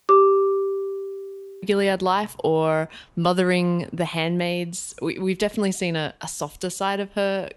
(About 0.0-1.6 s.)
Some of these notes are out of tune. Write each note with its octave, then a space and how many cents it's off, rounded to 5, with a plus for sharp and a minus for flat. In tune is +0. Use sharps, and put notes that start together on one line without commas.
G4 +0 D6 +0